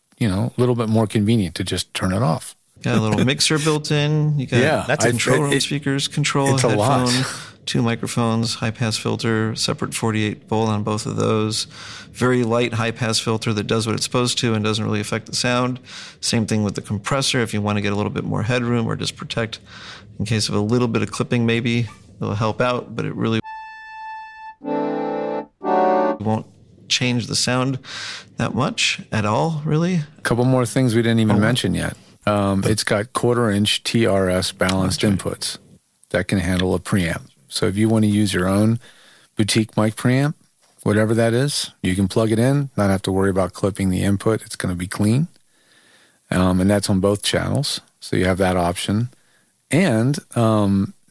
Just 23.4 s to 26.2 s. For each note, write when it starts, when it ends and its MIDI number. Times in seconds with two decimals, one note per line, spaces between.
23.44 24.49 81
24.63 25.39 52
24.63 25.39 57
24.63 25.39 60
24.63 25.39 62
25.63 26.11 54
25.63 26.11 57
25.63 26.11 62
25.63 26.11 63
25.63 26.11 66
25.63 26.11 67